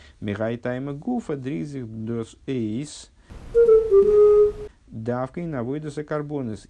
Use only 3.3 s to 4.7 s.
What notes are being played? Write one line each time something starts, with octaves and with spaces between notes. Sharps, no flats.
A#4
A4
G4
G#4